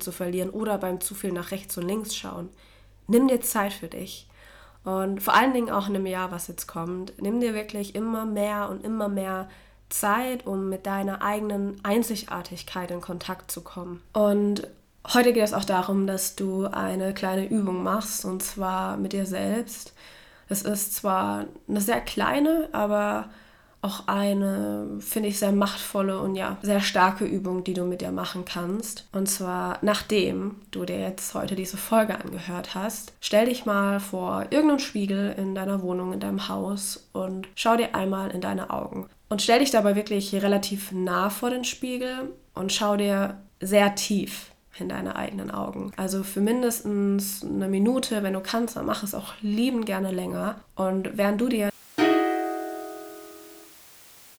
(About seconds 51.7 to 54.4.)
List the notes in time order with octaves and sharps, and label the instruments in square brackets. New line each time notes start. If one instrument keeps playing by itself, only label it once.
[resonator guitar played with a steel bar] D#4 E4 F#4 G#4 D#5 E5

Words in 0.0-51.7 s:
zu verlieren oder beim zu viel nach rechts und links schauen. Nimm dir Zeit für dich. Und vor allen Dingen auch in einem Jahr, was jetzt kommt, nimm dir wirklich immer mehr und immer mehr Zeit, um mit deiner eigenen Einzigartigkeit in Kontakt zu kommen. Und heute geht es auch darum, dass du eine kleine Übung machst, und zwar mit dir selbst. Es ist zwar eine sehr kleine, aber auch eine, finde ich, sehr machtvolle und ja, sehr starke Übung, die du mit dir machen kannst. Und zwar, nachdem du dir jetzt heute diese Folge angehört hast, stell dich mal vor irgendeinen Spiegel in deiner Wohnung, in deinem Haus und schau dir einmal in deine Augen. Und stell dich dabei wirklich relativ nah vor den Spiegel und schau dir sehr tief in deine eigenen Augen. Also für mindestens eine Minute, wenn du kannst, dann mach es auch liebend gerne länger. Und während du dir